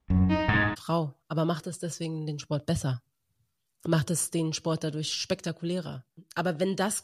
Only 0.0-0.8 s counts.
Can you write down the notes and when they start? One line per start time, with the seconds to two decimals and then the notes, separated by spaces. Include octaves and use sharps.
0.10 F#2
0.29 D#4
0.48 G#2